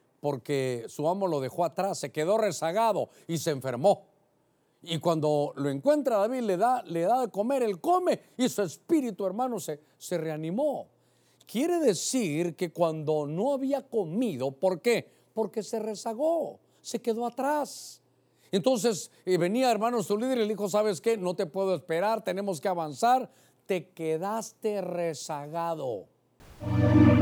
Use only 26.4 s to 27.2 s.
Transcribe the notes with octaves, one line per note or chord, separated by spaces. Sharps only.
F#2 A#2 B3 D4 D#4 D5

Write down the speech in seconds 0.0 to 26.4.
Porque su amo lo dejó atrás, se quedó rezagado y se enfermó. Y cuando lo encuentra David, le da, le da de comer, él come y su espíritu, hermano, se, se reanimó. Quiere decir que cuando no había comido, ¿por qué? Porque se rezagó, se quedó atrás. Entonces venía hermano su líder y le dijo, ¿sabes qué? No te puedo esperar, tenemos que avanzar. Te quedaste rezagado.